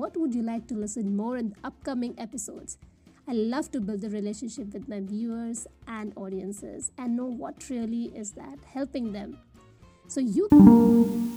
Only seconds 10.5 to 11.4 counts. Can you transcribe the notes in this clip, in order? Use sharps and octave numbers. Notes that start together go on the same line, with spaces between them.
D4
G3
A#3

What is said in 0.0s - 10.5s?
what would you like to listen more in the upcoming episodes. I love to build a relationship with my viewers and audiences and know what really is that helping them. So you